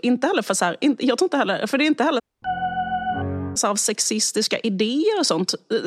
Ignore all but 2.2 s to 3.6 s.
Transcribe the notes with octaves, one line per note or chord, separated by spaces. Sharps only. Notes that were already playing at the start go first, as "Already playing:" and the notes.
F1 F#5
F#2 C#3